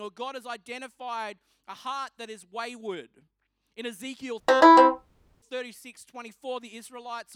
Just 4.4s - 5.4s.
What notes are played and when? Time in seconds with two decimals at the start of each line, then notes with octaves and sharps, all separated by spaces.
4.48 C4
4.62 E4
4.77 C4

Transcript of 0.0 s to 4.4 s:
or God has identified a heart that is wayward. In Ezekiel